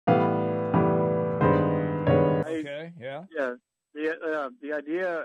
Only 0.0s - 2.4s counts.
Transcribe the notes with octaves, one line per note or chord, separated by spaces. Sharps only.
A2 E3 G3 B3 F5
A2 E3 G3 B3
G2 D#3 G#3 B3 C5
G2 D#3 G#3 B3 C#5